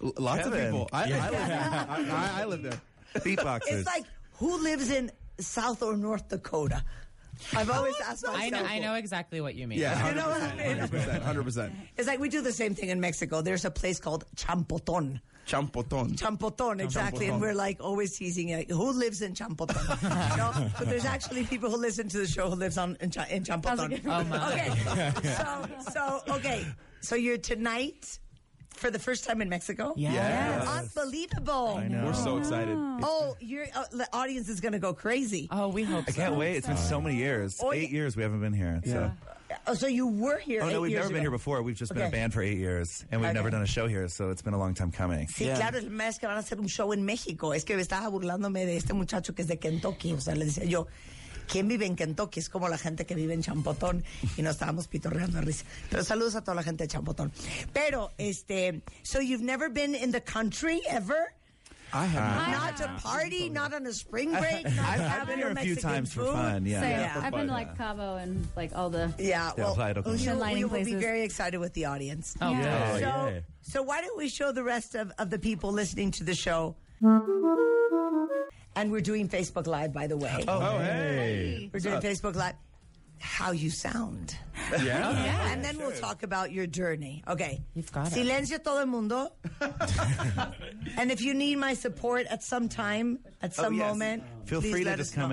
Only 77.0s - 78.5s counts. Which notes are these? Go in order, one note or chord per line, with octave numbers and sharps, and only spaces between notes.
A3
G4
E4
A#4
E4
D#4
C#5